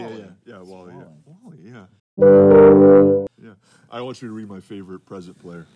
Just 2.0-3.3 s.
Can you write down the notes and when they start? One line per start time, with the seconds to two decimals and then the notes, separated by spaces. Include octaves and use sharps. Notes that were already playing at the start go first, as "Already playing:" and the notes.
2.20 G2 D3 G3 B4
2.49 A#4
2.78 B4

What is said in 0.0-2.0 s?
Wally. Yeah. Yeah. Yeah. Wally. Yeah. Wally. Wally. Yeah.